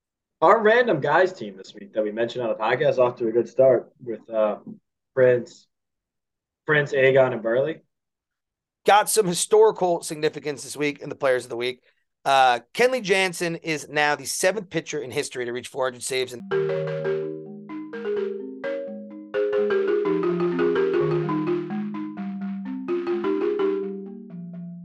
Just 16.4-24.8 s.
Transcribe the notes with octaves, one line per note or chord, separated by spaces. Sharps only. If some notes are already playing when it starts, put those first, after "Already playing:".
Already playing: G3
D#3 G4 A#4
A#4 C#5
D#3
A#4 C#5
A#3
G4 A#4
D#4
G#3
D#4
G#3 A#4
G#4
G#3 G4 A#4
C4
D#4 A#4 C#5
G#3
D#4
D#4 G#4 C5
G#4 C5
G#3
G4 A#4
D#4
F4 G#4
F3 D#4 G4
F4
F3
F4
C4
F4 G#4
D#4 G4 A#4
F4 G#4
D#3
F4
G3
D#4
D#4 F4
G#3
D#4
G3
G3
C4
C#4 F4
F4
G#3
D#4 G4
C#4
F4 G#4
G3 D#4 G4
G3
A#3
F3
F3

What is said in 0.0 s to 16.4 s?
Our random guys team this week that we mentioned on the podcast off to a good start with uh, Prince, Prince, Agon, and Buehrle. Got some historical significance this week in the Players of the Week. Uh, Kenley Jansen is now the seventh pitcher in history to reach 400 saves in